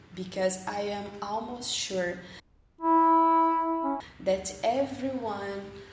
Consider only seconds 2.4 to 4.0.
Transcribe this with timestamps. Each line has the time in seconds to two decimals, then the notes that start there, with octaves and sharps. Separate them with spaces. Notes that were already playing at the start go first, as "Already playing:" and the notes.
2.81 E4
3.84 C#4